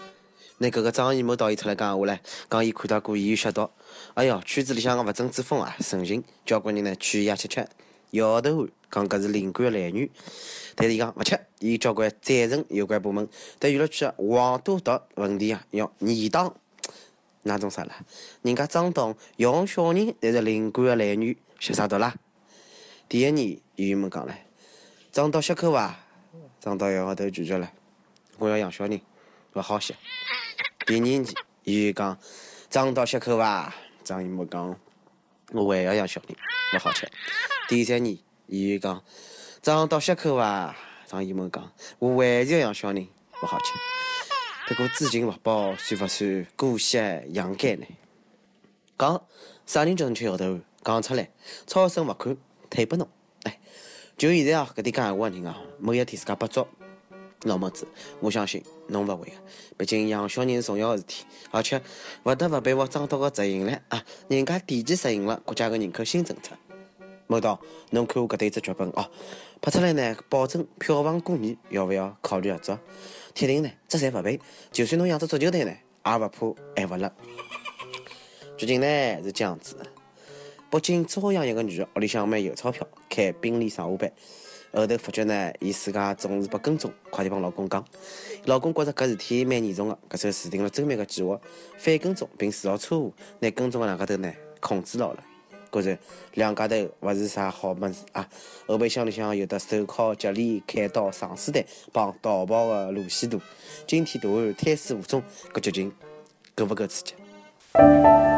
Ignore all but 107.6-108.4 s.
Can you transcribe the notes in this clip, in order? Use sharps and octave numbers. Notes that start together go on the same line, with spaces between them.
E5
D2 D3 D5 G5
E5 A5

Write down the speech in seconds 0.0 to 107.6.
那搿个张艺谋导演出来讲闲话唻，讲伊看到过演员吸毒，哎哟，圈子里向个勿正之风啊盛行，交关人呢劝伊也吃吃，摇头讲搿是灵感来源。但是伊讲勿吃，伊交关赞成有关部门对娱乐圈黄赌毒问题啊要严打。那种啥啦？人家张导用小人才是灵感的来源，吸啥毒啦？第一年演员们讲了，张导吸口伐？张导摇摇头拒绝了，我要养小人，勿好吸。第二年演员讲，张导吸口伐？张艺谋讲，我还要养小人，勿好吃。第三年演员讲，张导吸口伐？张艺谋讲，我还是要养小人，勿好吃。不过知情勿报算勿算姑息养奸呢？讲啥人叫你吃摇头？讲出来，超生勿看，退拨侬。哎，就现在啊，搿点讲闲话的人啊，某一天自家不做老么子，我相信侬勿会的。毕竟养小人是重要的事体，而且勿得勿佩服张导的执行力啊！人家提前实行了国家的人口新政策。某导，侬看我搿对只剧本哦，拍出来呢，保证票房过亿，要勿要考虑合作？铁定呢，这侪勿赔。就算侬养只足球队呢，也勿怕挨勿了。剧情呢是这样子：北京朝阳一个女的，屋里向蛮有钞票，开宾利上下班。后头发觉呢，伊自家总是被跟踪，快点帮老公讲。老公觉着搿事体蛮严重的，搿就制定了周密的计划，反跟踪并制造车祸，拿跟踪的两家头呢控制牢了。果然，两家头勿是啥好么子啊！后备箱里向有的手铐、脚链、砍刀、上丝带，帮逃跑的路线图。惊天大案，胎死腹中，搿剧情够勿够刺激？